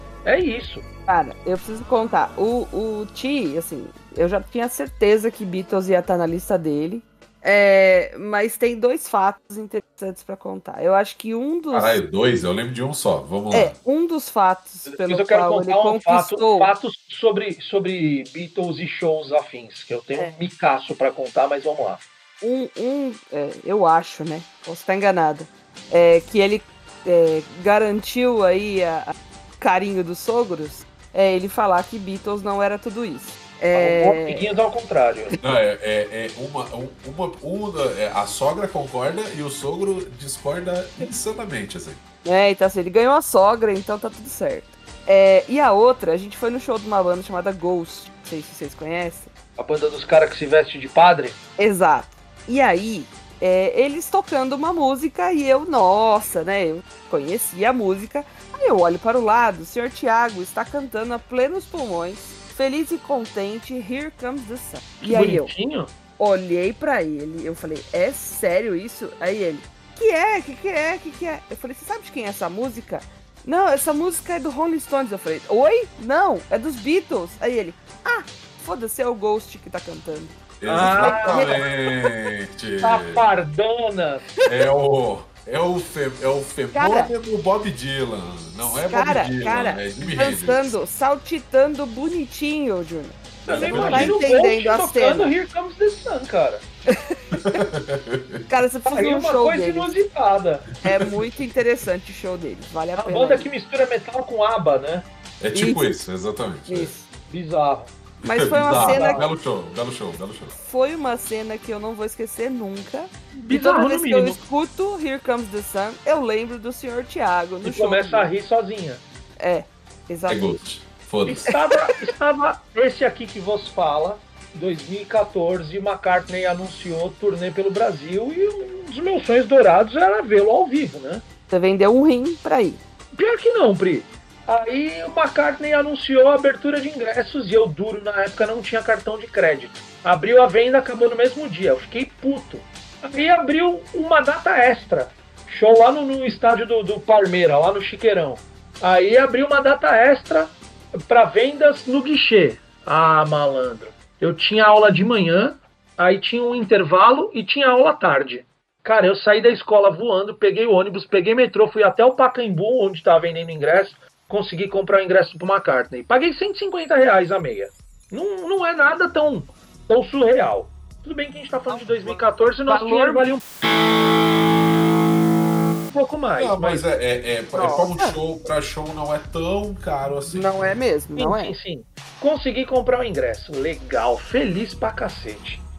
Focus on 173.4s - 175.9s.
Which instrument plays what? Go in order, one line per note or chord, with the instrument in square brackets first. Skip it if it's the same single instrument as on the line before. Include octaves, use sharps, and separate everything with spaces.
[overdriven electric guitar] E3 A3